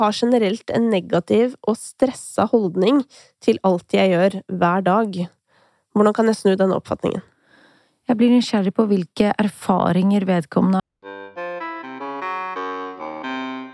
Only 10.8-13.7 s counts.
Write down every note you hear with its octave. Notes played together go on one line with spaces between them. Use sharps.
G2
F3
E4
C3
C#3
F#3
F#2
D#2
C3